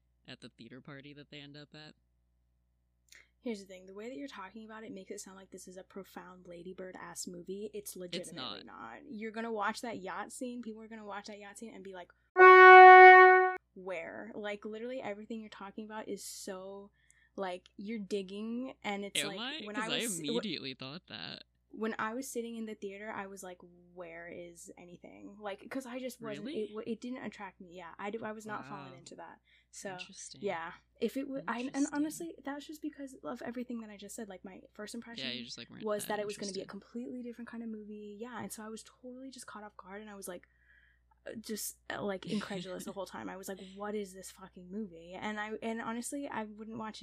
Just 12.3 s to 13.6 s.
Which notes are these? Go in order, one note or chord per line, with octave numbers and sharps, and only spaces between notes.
F#4